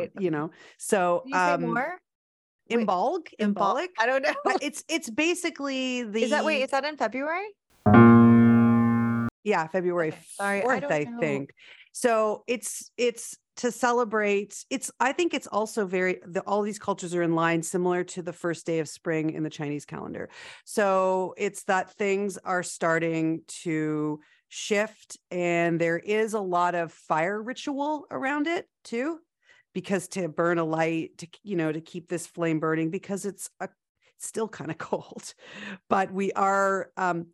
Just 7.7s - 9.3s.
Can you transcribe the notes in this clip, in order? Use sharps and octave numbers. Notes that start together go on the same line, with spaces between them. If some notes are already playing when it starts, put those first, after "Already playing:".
G#2
A#2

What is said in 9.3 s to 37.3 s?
yeah february Okay, sorry, I 4th don't I, think so it's it's to celebrate it's i think it's also very the, all these cultures are in line similar to the first day of spring in the chinese calendar so it's that things are starting to shift and there is a lot of fire ritual around it too because to burn a light to you know to keep this flame burning because it's a still kind of cold but we are um